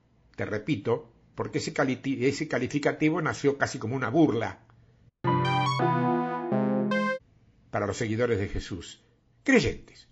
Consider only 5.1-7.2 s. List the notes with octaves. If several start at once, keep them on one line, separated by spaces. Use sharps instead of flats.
G2 C3 F3 B5
G5
C#6
E3 B3 F4
C3 G#3
C5